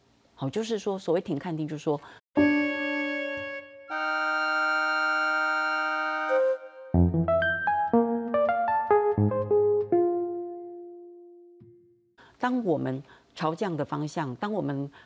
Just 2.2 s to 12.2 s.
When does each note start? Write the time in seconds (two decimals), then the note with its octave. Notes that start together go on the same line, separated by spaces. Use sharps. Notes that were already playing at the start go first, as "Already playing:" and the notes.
2.37 D4 C#5
3.91 D#4 F#5 G5 F6
6.30 C5
6.94 F2
7.14 E3
7.28 E5
7.42 G6
7.67 G#5
7.93 A#3
8.34 D5
8.49 F5
8.68 A5
8.91 G#4
9.18 G#2
9.31 C5
9.51 G#4
9.92 F4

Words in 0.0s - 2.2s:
好，就是说，所谓停看停，就是说，